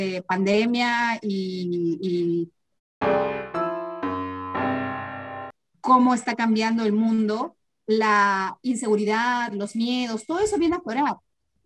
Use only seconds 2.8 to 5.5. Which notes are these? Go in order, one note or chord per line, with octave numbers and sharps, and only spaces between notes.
C2 F2 G3 F4 G#4 D5
F3 E4 E6
F#2
G#1 G2 C3